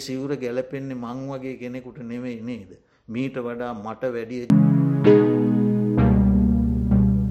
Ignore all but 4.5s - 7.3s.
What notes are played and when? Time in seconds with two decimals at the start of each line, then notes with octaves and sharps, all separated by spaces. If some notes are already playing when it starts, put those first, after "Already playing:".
Already playing: C#3 E3 G#3 C#4
5.04 B2 G#3 B3 D#4 G#4
5.97 C#2 B2 G3 A#3
6.91 C#2 B2 G3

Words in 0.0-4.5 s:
සිවුර ගැලපෙන්නේ මං වගේ කෙනෙකුට නෙවෙයි නේද. මීට වඩා මට වැඩිය